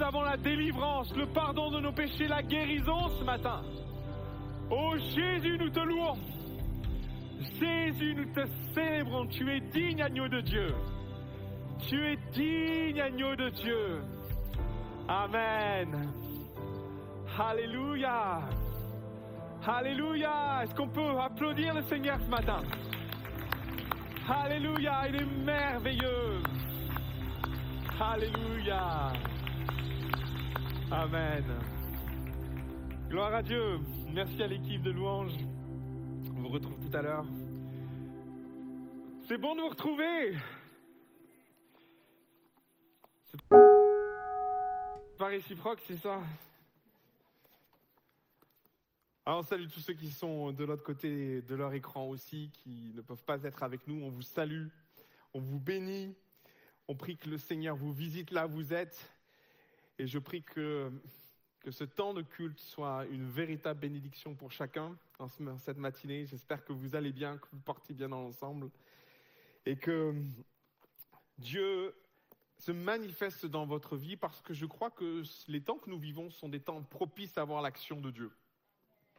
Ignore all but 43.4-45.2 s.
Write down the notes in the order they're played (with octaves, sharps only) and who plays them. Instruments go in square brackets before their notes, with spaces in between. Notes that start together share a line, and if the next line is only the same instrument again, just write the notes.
[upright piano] G#4 F#5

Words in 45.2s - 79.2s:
pas réciproque, c'est ça Alors, on salue tous ceux qui sont de l'autre côté de leur écran aussi, qui ne peuvent pas être avec nous. On vous salue, on vous bénit. On prie que le Seigneur vous visite là où vous êtes. Et je prie que, ce temps de culte soit une véritable bénédiction pour chacun en cette matinée. J'espère que vous allez bien, que vous partez bien dans l'ensemble. Et que Dieu se manifeste dans votre vie parce que je crois que les temps que nous vivons sont des temps propices à voir l'action de Dieu.